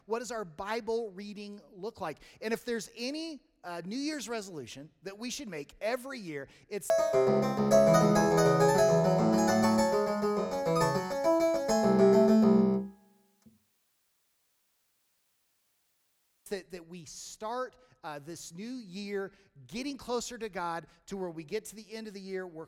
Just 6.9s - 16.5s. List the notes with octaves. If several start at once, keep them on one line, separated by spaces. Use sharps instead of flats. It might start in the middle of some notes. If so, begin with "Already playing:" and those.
Already playing: C#5 E5
D#4
C3
C#2
C4
C#2
C#2 C#5 E5
E3
D#5 F#5
C#2
E2 E5 G#5
E2
D#5 F#5
C#3
C#3 G#5
A5
F#3 E5 G#5
E2
F#3
A2
F#3
G#5
A2 F#5 A5
F#3 A5 C#6
C#4 A5 C#6
G#3
G#3
G#3
F#2
C#4
E3
D#6
C#3 A5 C#6
F#3
C#4
E4
E4
C#4
A3 G#5 C6
C2
C3
A3
A3
C2